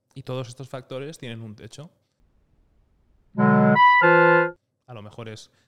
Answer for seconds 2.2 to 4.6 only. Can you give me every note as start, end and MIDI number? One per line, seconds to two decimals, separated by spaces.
3.36 3.72 47
3.36 3.72 50
3.36 3.72 54
3.36 3.72 56
3.76 4.01 83
4.02 4.44 52
4.02 4.44 65
4.02 4.44 71
4.02 4.44 72
4.02 4.44 81
4.02 4.44 89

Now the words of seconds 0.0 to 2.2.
y todos estos factores tienen un techo.